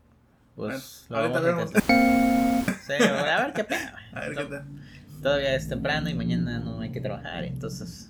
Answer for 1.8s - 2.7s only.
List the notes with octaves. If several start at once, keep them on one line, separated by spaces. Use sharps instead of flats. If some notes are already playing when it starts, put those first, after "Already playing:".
A#3 C4 F5 C#7